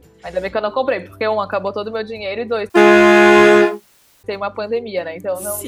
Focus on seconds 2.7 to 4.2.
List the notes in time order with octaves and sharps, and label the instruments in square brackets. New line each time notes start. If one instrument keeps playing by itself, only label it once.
[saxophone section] G#3 F4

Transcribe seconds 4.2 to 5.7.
tem uma pandemia, né? Então eu não Sim.